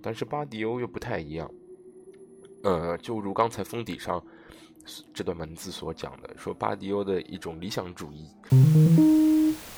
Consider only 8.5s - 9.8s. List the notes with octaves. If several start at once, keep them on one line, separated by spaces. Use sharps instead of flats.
C3
D#3
D#3
E3
D#4